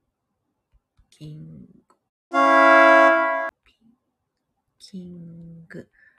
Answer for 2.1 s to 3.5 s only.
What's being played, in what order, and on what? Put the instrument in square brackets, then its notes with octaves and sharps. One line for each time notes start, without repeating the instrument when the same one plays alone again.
[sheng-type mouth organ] C#4 F5 [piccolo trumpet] E4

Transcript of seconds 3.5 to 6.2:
ピッキング